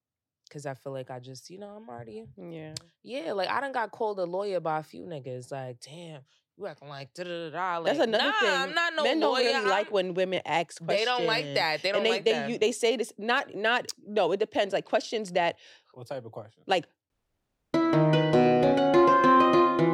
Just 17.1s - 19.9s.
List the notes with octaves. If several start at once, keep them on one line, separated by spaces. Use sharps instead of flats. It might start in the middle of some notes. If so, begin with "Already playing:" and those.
E4
D#3
B4
B2
C#4
F#5
F4
C5
C4
D#5
F4
E3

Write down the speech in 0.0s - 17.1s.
because I feel like I just you know I'm already yeah. yeah like I done got called a lawyer by a few niggas like damn you acting like da da da da That's another nah, thing. I'm not no Men don't lawyer. really like I'm- when women ask questions. they don't like that they don't and they like they that you, they say this not not no it depends like questions that What type of question? like